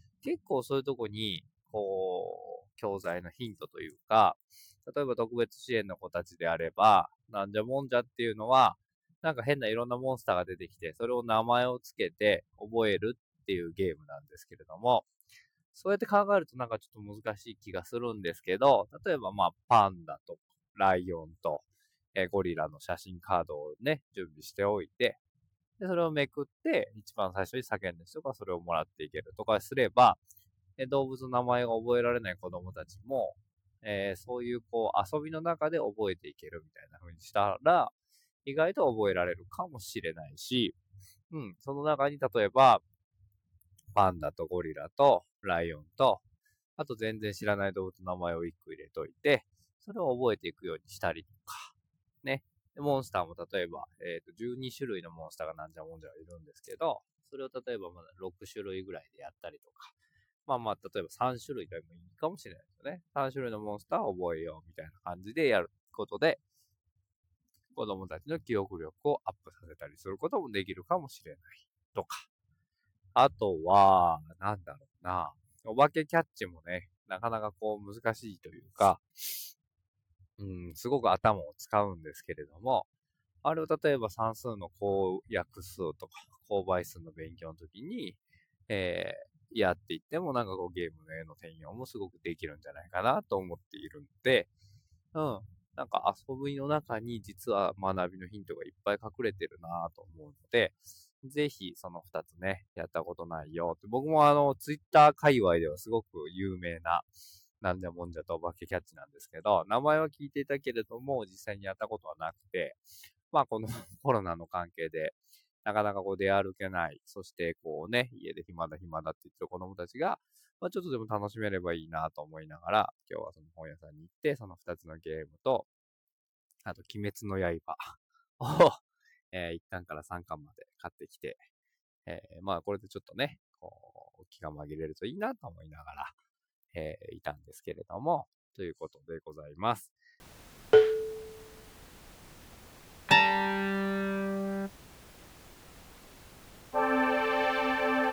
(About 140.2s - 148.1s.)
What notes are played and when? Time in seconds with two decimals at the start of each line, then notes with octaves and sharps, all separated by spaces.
140.73 A4
143.11 G3 A5 A#5
146.73 C4 A4 D5 G5 A5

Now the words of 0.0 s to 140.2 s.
結構そういうとこに、こう、教材のヒントというか、例えば特別支援の子たちであれば、なんじゃもんじゃっていうのは、なんか変ないろんなモンスターが出てきて、それを名前をつけて覚えるっていうゲームなんですけれども、そうやって考えるとなんかちょっと難しい気がするんですけど、例えばまあパンダとライオンと、えゴリラの写真カードをね、準備しておいて、で、それをめくって、一番最初に叫んだ人がそれをもらっていけるとかすれば、え動物の名前が覚えられない子供たちも、えー、そういうこう遊びの中で覚えていけるみたいな風にしたら、意外と覚えられるかもしれないし、うん、その中に例えば、パンダとゴリラとライオンと、あと全然知らない動物の名前を一個入れといて、それを覚えていくようにしたりとか、ね。モンスターも例えば、えっ、ー、と、12種類のモンスターがなんじゃもんじゃいるんですけど、それを例えばまだ6種類ぐらいでやったりとか、まあまあ、例えば3種類でもいいかもしれないですよね。3種類のモンスターを覚えようみたいな感じでやることで、子供たちの記憶力をアップさせたりすることもできるかもしれないとか。あとは、なんだろうな。お化けキャッチもね、なかなかこう難しいというか、うん、すごく頭を使うんですけれども、あれを例えば算数の公約数とか、公倍数の勉強の時に、えやっていってもなんかこうゲームの絵の転用もすごくできるんじゃないかなと思っているんで、うん。なんか遊びの中に実は学びのヒントがいっぱい隠れてるなと思うので、ぜひその二つね、やったことないよって。僕もあの、ツイッター界隈ではすごく有名な、なんでもんじゃとお化けキャッチなんですけど、名前は聞いていたけれども、実際にやったことはなくて、まあこのコロナの関係で、なかなかこう出歩けない。そしてこうね、家で暇だ暇だって言ってる子供たちが、まあちょっとでも楽しめればいいなと思いながら、今日はその本屋さんに行って、その二つのゲームと、あと鬼滅の刃を、えー、1巻から3巻まで買ってきて、えー、まあこれでちょっとね、こう、気が紛れるといいなと思いながら、えー、いたんですけれども、ということでございます。